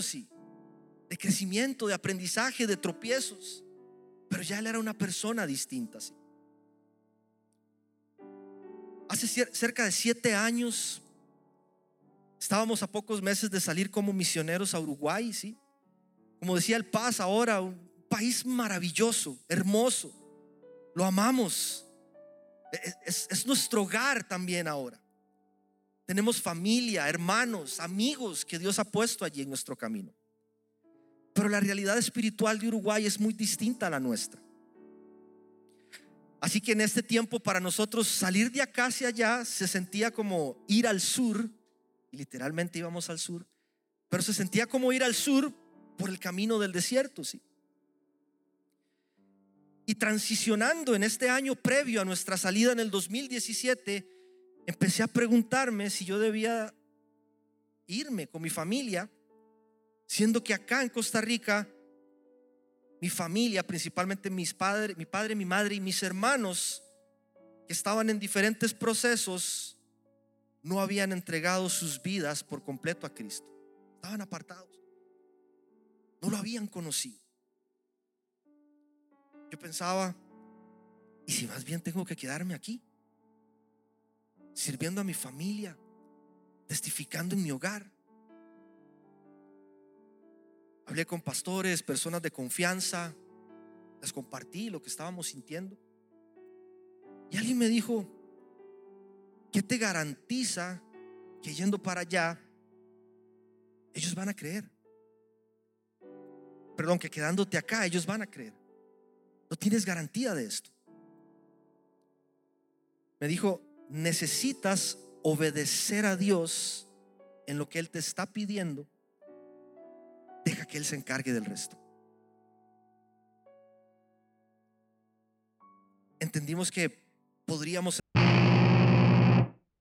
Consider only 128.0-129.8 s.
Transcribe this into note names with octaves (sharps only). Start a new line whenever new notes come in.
B1 F3